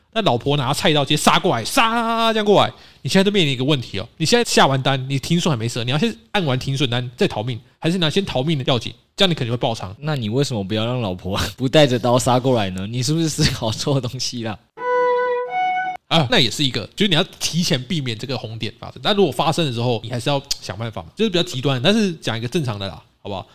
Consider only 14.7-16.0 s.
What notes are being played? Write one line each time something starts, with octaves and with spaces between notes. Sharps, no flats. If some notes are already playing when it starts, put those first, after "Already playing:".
B4
F#5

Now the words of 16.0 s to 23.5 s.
啊，那也是一个，就是你要提前避免这个红点发生。但如果发生的时候，你还是要想办法嘛，就是比较极端。但是讲一个正常的啦，好不好？